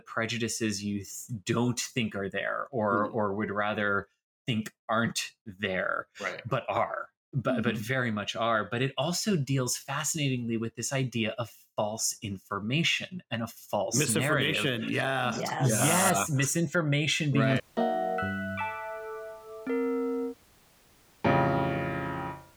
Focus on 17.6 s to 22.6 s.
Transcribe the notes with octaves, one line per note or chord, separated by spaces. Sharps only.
F#3 A#3 D#4 E5 F#5
G2 E5 F#6
A4 E5 D6
C4 A#4
A1 F2 C#3